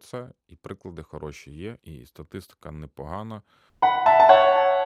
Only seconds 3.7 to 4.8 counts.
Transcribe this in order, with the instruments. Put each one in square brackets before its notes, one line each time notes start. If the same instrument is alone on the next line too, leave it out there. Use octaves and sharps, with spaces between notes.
[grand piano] F#5 B5
E5 A5
A5
C#5 F#5